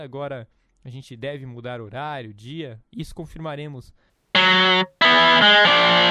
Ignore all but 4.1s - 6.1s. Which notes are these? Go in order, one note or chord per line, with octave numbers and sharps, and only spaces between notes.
F#3
B3 E4
G#3
F3 D5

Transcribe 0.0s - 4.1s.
Agora a gente deve mudar horário, dia, isso confirmaremos